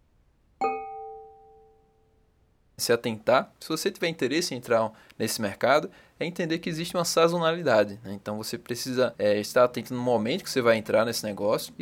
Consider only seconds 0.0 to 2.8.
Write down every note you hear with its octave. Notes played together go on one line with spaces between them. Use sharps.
A4 G5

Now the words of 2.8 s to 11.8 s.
Se atentar. Se você tiver interesse em entrar nesse mercado, é entender que existe uma sazonalidade. Né? Então você precisa é, estar atento no momento que você vai entrar nesse negócio e